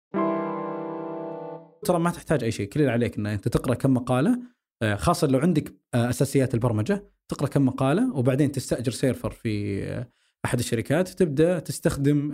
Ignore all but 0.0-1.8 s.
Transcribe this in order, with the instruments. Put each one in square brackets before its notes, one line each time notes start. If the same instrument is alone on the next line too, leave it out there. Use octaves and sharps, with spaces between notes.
[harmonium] D#3 E3 D4 [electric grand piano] G3 E4 C6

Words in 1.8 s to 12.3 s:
ترى ما تحتاج أي شيء كل اللي عليك إن أنت تقرأ كم مقالة آه، خاصة لو عندك آه، أساسيات البرمجة تقرأ كم مقالة وبعدين تستأجر سيرفر في آه، أحد الشركات تبدأ تستخدم